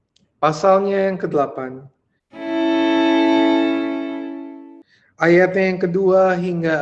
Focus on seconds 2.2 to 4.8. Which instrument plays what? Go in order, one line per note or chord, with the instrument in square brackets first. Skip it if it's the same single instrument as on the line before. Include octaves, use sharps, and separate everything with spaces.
[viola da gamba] C#4 E4 A4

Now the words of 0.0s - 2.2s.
pasalnya yang ke-8,